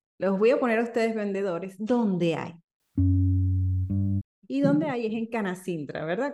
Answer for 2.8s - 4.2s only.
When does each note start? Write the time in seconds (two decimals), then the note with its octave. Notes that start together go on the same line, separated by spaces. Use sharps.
2.98 F#2 C#4
3.90 G2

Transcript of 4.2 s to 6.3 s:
Y donde hay es en Canacintra, ¿verdad?